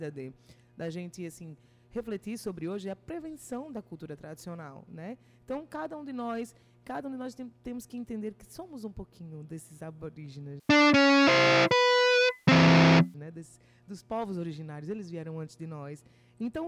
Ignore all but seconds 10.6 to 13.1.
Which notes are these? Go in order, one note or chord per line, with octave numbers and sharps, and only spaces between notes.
D4
C#4
E4 C5
B4
E3 C4